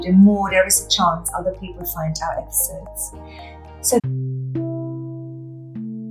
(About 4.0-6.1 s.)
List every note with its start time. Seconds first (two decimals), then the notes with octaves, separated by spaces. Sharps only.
4.04 C3
4.55 E4
5.75 A3